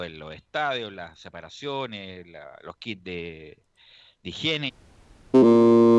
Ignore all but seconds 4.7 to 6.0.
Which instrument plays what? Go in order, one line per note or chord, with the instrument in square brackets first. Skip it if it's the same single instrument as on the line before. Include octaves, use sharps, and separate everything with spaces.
[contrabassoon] C3
A#2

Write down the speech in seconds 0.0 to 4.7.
de los estadios, las separaciones, la- los kits de, higiene